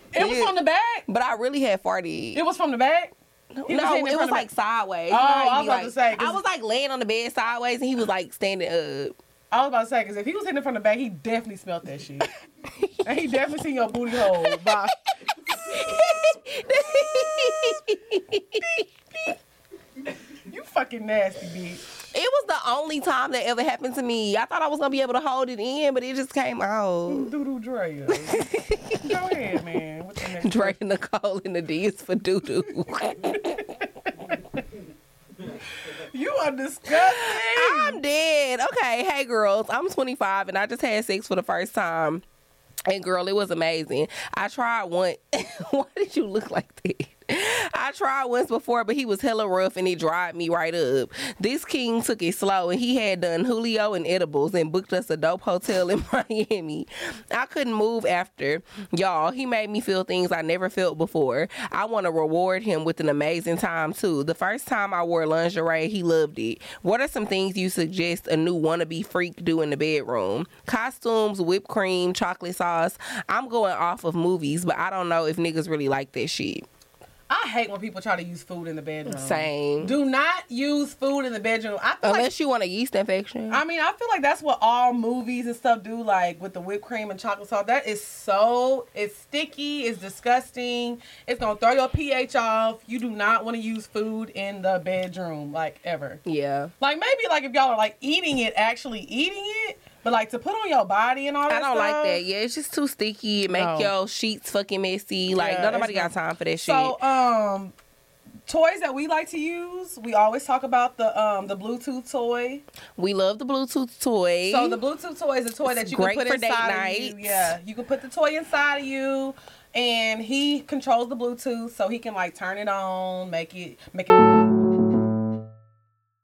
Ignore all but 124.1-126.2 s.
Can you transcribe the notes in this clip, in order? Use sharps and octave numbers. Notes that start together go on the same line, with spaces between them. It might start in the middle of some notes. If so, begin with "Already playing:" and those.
Already playing: F#3 A4
A2
A2
F#3
F#3
A2
A2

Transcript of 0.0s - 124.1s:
It was from the back? But I really had farted. It was from the back? No, He was it it was like sideways. Oh, You know I was about like, to say, I was like laying on the bed sideways, and he was like standing up. I was about to say, because if he was hitting it from the back, he definitely smelled that shit. and he definitely seen your booty hole. By, you fucking nasty, bitch. It was the only time that ever happened to me. I thought I was gonna be able to hold it in, but it just came out. Doodoo Drea. Go ahead, man. What's the next Dre Nicole in the D is for doo doo. You are disgusting. I'm dead. Okay, hey girls, I'm 25 and I just had sex for the first time. And girl, it was amazing. I tried one. Why did you look like that? I tried once before, but he was hella rough and he dried me right up. This king took it slow and he had Don Julio and edibles and booked us a dope hotel in Miami. I couldn't move after. Y'all, he made me feel things I never felt before. I want to reward him with an amazing time too. The first time I wore lingerie, he loved it. What are some things you suggest a new wannabe freak do in the bedroom? Costumes, whipped cream, chocolate sauce. I'm going off of movies, but I don't know if niggas really like that shit. I hate when people try to use food in the bedroom. Same. Do not use food in the bedroom. I feel like Unless you want a yeast infection. I mean, I feel like that's what all movies and stuff do, like with the whipped cream and chocolate sauce. That is so it's sticky, it's disgusting. It's gonna throw your pH off. You do not want to use food in the bedroom, like ever. yeah. Like maybe like if y'all are like eating it, actually eating it, but like to put on your body and all that. I don't like that. Yeah, it's just too sticky. It make No. your sheets fucking messy. Like Yeah, nobody got time for that shit. So um, toys that we like to use, we always talk about the um the Bluetooth toy. we love the Bluetooth toy. So the Bluetooth toy is a toy It's that you can put for date inside of you. Yeah, you can put the toy inside of you, and he controls the Bluetooth, so he can like turn it on, make it make